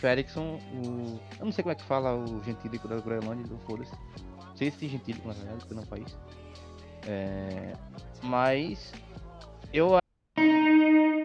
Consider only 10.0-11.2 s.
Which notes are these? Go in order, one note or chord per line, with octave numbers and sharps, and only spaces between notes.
D#4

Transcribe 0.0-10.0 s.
Erikson, o. Eu não sei como é que fala o gentílico da Groenlândia, do foda-se. Não sei se tem gentílico na verdade, porque não país. É, mas eu,